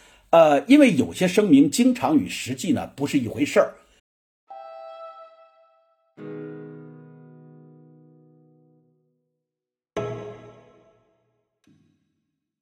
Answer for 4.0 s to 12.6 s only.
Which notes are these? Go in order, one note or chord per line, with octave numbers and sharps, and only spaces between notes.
E5 G5
B2 D#3 G#3 B3
B1 G#3 G#4 E5 D#6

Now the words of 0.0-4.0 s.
呃，因为有些声明经常与实际呢不是一回事儿。